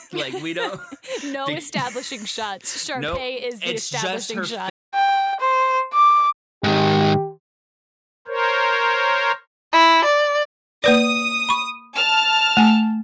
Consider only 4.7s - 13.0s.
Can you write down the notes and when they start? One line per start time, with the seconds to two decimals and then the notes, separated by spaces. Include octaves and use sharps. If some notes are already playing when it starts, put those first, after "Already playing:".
4.95 G5
5.41 C5
5.94 D6
6.64 G#2 D#3 G4
8.27 A#4 C5 C#5
9.73 E4
10.05 D5
10.84 A#3 B4 D5 D#6
11.49 B5 C#6
11.95 A5 F6
12.57 A3 G#5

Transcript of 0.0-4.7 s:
like we don't. no Be- establishing shots. Sharpay no, is the it's just establishing her shot.